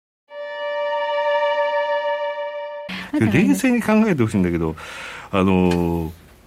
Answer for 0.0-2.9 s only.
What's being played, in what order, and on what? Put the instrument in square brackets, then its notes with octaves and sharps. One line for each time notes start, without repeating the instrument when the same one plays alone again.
[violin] D5 A#5